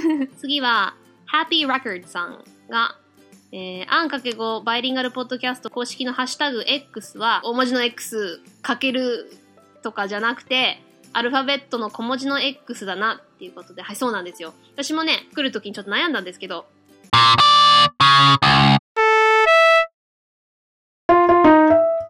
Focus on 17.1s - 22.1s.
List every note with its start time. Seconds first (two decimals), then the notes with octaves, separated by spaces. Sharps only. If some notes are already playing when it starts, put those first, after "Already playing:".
17.13 A#2
17.38 D#2 D5
18.01 C#3
18.43 C#2
18.98 A4
19.47 E5
21.09 F4
21.29 F4
21.44 D#4
21.70 E5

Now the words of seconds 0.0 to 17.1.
次は、Happy Record さんが、えー、あんかけ語バイリンガルポッドキャスト公式のハッシュタグ X は、大文字の X かける とかじゃなくて、アルファベットの小文字の X だなっていうことで、はい、そうなんですよ。私もね、来るときにちょっと悩んだんですけど、